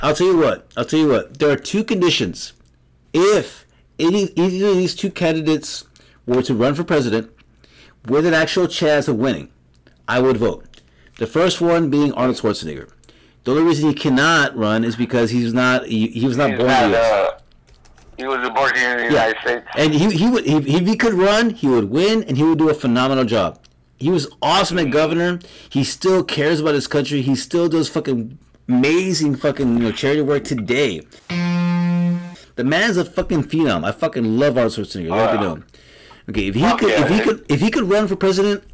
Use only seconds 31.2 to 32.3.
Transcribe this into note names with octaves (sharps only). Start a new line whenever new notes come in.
F3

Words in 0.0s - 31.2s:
I'll tell you what. I'll tell you what. There are two conditions. If any either of these two candidates were to run for president with an actual chance of winning, I would vote. The first one being Arnold Schwarzenegger. The only reason he cannot run is because he's not he, he was not He's born not, in the uh, he was born here in the Yeah. United States. And he, he would if, if he could run, he would win, and he would do a phenomenal job. He was awesome at governor. He still cares about his country. He still does fucking amazing fucking you know charity work today.